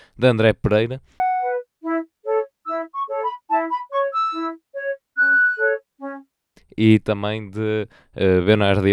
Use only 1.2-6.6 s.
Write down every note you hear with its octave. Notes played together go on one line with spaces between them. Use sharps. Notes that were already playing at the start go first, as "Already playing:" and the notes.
Already playing: F#5
B4
E4
A4 C#5
E4 E6
C#6
A4 C#5
B5
E4 A5
B5
C#5 C#6
E6
E4
C#5
C#4 F#6
A4 C#5
C#4